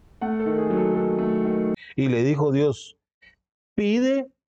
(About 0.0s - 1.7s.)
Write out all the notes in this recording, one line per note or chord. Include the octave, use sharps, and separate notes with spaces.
A3 F#5
A4
D#3
G#4
F#3
A4
D#3 A4
A3
D#3